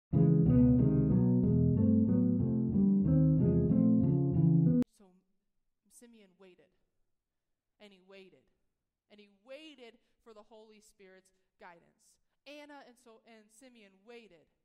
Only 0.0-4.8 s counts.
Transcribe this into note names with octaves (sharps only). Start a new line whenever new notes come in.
F2 C#3 E3 G#3
C#2 B2 F#3 B3
C#2 C3 D#3 G#3
B2 F#3 B3
E2 B2 G#3
G2 E3 A3 C4
A2 F#3 B3
F2 C3 F3 A3
F2 D3 G3 A#3
D#2 D#3 G3 C4
E2 C3 F3 G#3
A#2 F3 A3 C4
F2 C#3 F3
F2 C#3 E3
B3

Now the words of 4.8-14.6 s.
so Simeon waited. And he waited. And he waited for the Holy Spirit's guidance. Anna and so and Simeon waited